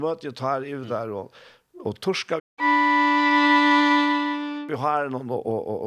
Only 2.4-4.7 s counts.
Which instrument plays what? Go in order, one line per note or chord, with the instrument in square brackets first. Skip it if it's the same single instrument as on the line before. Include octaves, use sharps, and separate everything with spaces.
[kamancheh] D4 [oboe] B5